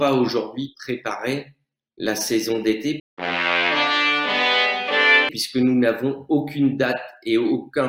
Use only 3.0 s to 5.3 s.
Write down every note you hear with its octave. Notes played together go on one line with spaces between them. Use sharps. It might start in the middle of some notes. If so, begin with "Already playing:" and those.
F2
D3 D4
G3 G#3 B3
G2 C4 D4 A4 D5